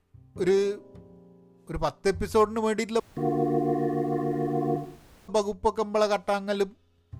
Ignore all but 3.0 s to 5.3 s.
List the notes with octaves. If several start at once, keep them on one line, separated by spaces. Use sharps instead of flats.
D3 A#3 F4 F#4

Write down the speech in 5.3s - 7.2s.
വകുപ്പൊക്കെ നമ്മളെ കട്ടാങ്ങലും